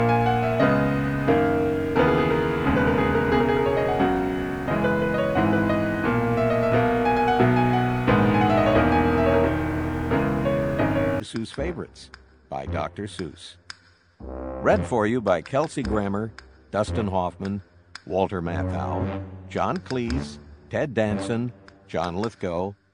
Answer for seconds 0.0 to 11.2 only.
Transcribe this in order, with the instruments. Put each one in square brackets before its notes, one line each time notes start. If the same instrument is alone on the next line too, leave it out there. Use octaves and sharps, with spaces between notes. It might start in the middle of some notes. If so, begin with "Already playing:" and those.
Already playing: [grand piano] A#1 A#2 A#3
G#5
F#5
E5
C#2 C#3 G#3 B3 D#5
F#2 D#3 A#3
D#2 C#3 E3 B3 A#4
G#4
G#4
A#4
E1 D#2 C#3 G#3
B4
A#4
G#4
A#4
E1 E2 C#3 G#4
A#4
G#4
A#4
C#5
D#5
F#5
C#2 C#3 F#3 F#5
F#2 C#3 E3 G#3 D#5
B4
B4
D#5
C#5
G#1 G#2 E3 G#3 F#5
B4
D#5
B1 A#2 A#3
E5
D#5
E5
B1 B2 A#3
G#5
G#5
F#5
B1 B2 F#3 E5
G#5
F#5
A#1 G#2 D#3 G#3 B3
G#5
F#5
E5
D#5
C#5
E1 E2 D#3 A#3 D#5
G#5
E5
C#5
A#4
E1 E2 D#3
C#2 C#3 E3 G#3 A#4
C#5
G#1 F#2 D#3 D#5
C#5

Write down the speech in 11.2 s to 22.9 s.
Seuss favorites by Dr. Seuss. Read for you by Kelsey Grammer, Dustin Hoffman, Walter Matthau, John Cleese, Ted Danson, John Lithgow,